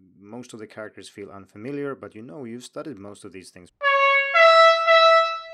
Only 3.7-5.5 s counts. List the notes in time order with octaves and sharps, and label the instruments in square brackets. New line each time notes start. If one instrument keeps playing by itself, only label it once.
[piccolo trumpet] C#5
E5
E5